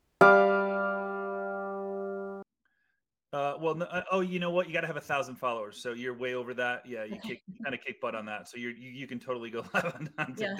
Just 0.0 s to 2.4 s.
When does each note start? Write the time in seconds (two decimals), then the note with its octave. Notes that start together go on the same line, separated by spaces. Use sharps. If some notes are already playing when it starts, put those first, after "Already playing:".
0.21 G3 F5 D6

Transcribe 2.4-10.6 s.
Uh, well, no, uh, oh, you know what? You got to have a thousand followers, so you're way over that. Yeah, you kick, kind of kick butt on that. So you're you, you can totally go live on, on TikTok.